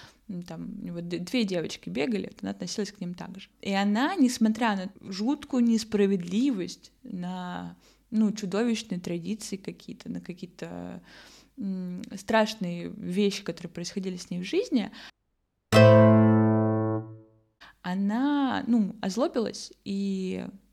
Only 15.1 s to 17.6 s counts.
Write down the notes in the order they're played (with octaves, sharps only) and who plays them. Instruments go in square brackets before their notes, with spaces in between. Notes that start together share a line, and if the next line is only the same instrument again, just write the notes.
[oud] A2 E4 C5